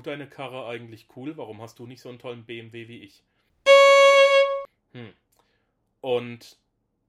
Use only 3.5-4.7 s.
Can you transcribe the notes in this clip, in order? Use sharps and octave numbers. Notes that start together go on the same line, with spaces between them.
C#5